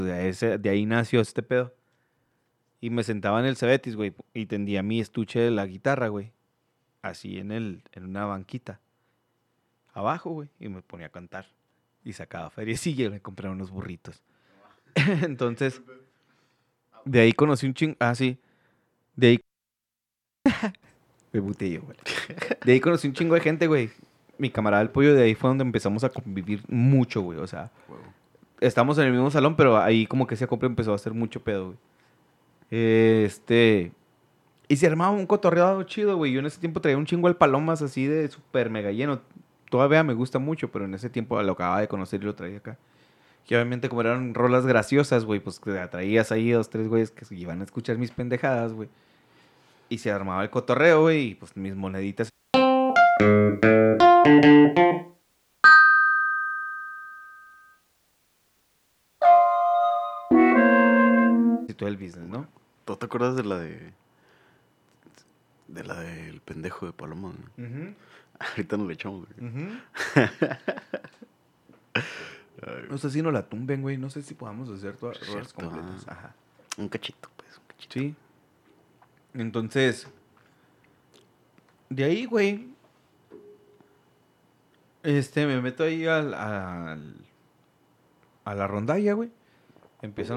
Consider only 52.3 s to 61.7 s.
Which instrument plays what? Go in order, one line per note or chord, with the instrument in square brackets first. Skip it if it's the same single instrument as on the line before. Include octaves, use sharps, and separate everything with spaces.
[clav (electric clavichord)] C4
F5
G#2
A2
F4
D3
D3
F3
[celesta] D#6 G6
[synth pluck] D5 F5 C6 [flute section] D#6
[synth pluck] B3 E4 [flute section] F#4 E5
[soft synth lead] A#3 [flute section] C5 C#5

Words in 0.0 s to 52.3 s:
de, ese, de ahí nació este pedo. Y me sentaba en el Cebetis, güey, y tendía mi estuche de la guitarra, güey. así en, el, en una banquita, abajo, güey, y me ponía a cantar. Y sacaba feriecilla y me compré unos burritos. Entonces, de ahí conocí un ching... Ah, sí. De ahí... me buté yo, güey. De ahí conocí un chingo de gente, güey. Mi camarada el pollo, de ahí fue donde empezamos a convivir mucho, güey. O sea, estamos en el mismo salón, pero ahí como que ese compra empezó a hacer mucho pedo, güey. Este. Y se armaba un cotorreado chido, güey. Yo en ese tiempo traía un chingo al palomas así de súper mega lleno. Todavía me gusta mucho, pero en ese tiempo lo acababa de conocer y lo traía acá. Y obviamente, como eran rolas graciosas, güey, pues te traías ahí dos, tres güeyes que iban a escuchar mis pendejadas, güey. Y se armaba el cotorreo, güey, y pues mis moneditas